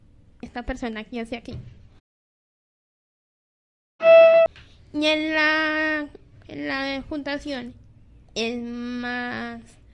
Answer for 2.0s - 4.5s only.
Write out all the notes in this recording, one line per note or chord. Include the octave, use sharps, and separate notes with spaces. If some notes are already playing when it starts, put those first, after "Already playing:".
E5